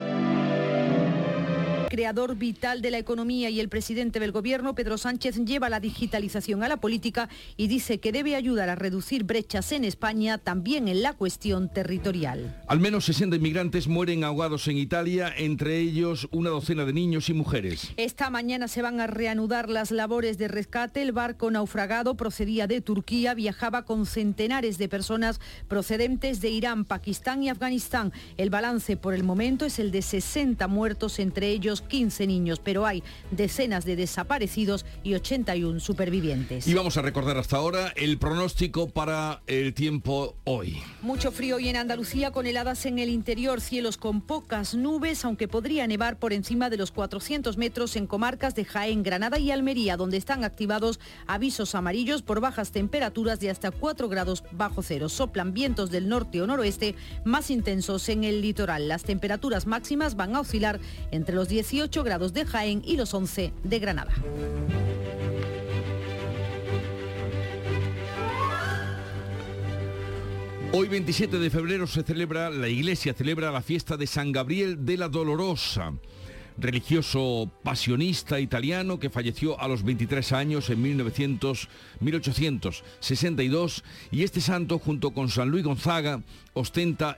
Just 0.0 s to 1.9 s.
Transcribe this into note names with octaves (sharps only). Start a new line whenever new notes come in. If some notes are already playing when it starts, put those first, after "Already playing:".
Already playing: D3 G3 B3 E4 D5 E5
D#5 F5
D5 E5
F2 C#3 E3 C#5 D#5
C5 D5
D5 E5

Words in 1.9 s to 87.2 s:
creador vital de la economía y el presidente del gobierno, Pedro Sánchez, lleva la digitalización a la política y dice que debe ayudar a reducir brechas en España, también en la cuestión territorial. Al menos 60 inmigrantes mueren ahogados en Italia, entre ellos una docena de niños y mujeres. Esta mañana se van a reanudar las labores de rescate. El barco naufragado procedía de Turquía, viajaba con centenares de personas procedentes de Irán, Pakistán y Afganistán. El balance por el momento es el de 60 muertos, entre ellos 15 niños, pero hay decenas de desaparecidos y 81 supervivientes. Y vamos a recordar hasta ahora el pronóstico para el tiempo hoy. Mucho frío hoy en Andalucía con heladas en el interior, cielos con pocas nubes, aunque podría nevar por encima de los 400 metros en comarcas de Jaén, Granada y Almería, donde están activados avisos amarillos por bajas temperaturas de hasta 4 grados bajo cero. Soplan vientos del norte o noroeste más intensos en el litoral. Las temperaturas máximas van a oscilar entre los 18 grados de Jaén y los 11 de Granada. Hoy 27 de febrero se celebra, la iglesia celebra la fiesta de San Gabriel de la Dolorosa, religioso pasionista italiano que falleció a los 23 años en 1900, 1862 y este santo junto con San Luis Gonzaga ostenta